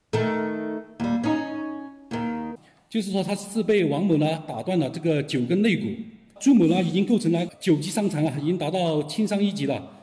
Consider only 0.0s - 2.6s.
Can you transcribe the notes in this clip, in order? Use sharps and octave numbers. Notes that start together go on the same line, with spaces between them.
D#3 A3
D#2 G3
C#4 D#4
D#2 D#3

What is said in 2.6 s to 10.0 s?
就是说他是被王某呢打断了这个九根肋骨。朱某呢，已经构成了九级伤残了，已经达到轻伤一级了。